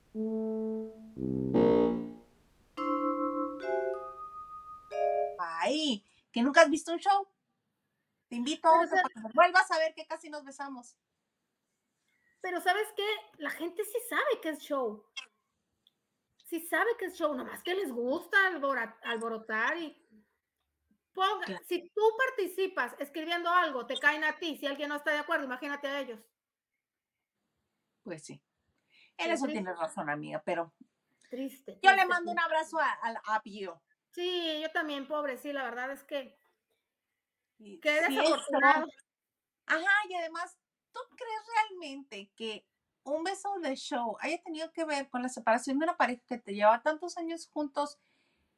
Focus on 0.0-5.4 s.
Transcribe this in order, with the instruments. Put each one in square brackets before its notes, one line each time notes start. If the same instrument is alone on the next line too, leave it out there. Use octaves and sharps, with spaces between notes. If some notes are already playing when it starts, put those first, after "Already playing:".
[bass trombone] A3
C2
[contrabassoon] A#1
[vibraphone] D4 E4 C5 C6 C#6 E6
F#4 G4 C5 E5 G#5
D#6
G#4 D5 D#5 F5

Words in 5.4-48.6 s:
ay, que nunca has visto un show. Te invito a otro para que vuelvas a ver que casi nos besamos. Pero ¿sabes qué? La gente sí sabe que es show. Sí sabe que es show, nomás que les gusta alborotar y ponga, Claro. si tú participas escribiendo algo, te caen a ti, si alguien no está de acuerdo, imagínate a ellos. Pues sí. En eso triste. tienes razón, amiga, pero Triste. yo le triste, mando un abrazo a- al Apio. Sí, yo también, pobre, sí, la verdad es que Y qué desafortunado. Ajá, y además, ¿tú crees realmente que un beso de show haya tenido que ver con la separación de una pareja que te lleva tantos años juntos